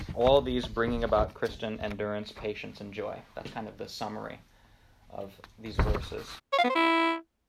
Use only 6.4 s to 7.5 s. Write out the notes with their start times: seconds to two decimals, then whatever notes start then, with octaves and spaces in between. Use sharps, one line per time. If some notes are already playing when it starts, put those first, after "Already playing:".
6.53 C#5
6.59 F5
6.64 B3
6.70 C5
6.75 E4